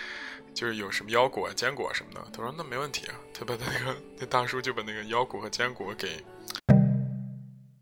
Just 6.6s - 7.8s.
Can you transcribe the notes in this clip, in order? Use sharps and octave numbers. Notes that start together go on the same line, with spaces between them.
C3 D#3 G3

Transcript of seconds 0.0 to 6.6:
就是有什么腰果、坚果什么的，他说那没问题啊。他把他那个 那大叔就把那个腰果和坚果给